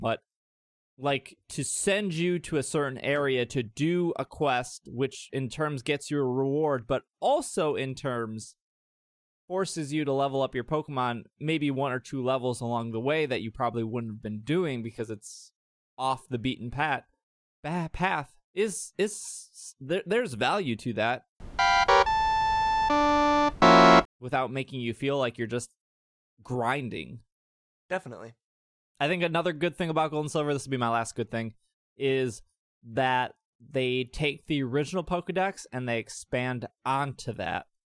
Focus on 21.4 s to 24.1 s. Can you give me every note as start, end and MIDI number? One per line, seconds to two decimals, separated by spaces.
21.59 21.83 77
21.59 21.83 79
21.59 21.83 83
21.88 22.02 67
21.88 22.02 70
21.88 22.02 71
21.88 22.02 73
22.06 22.88 81
22.90 23.48 62
23.62 23.99 53
23.62 23.99 58
23.62 23.99 61
23.62 23.99 64
23.62 23.99 66
23.62 23.99 76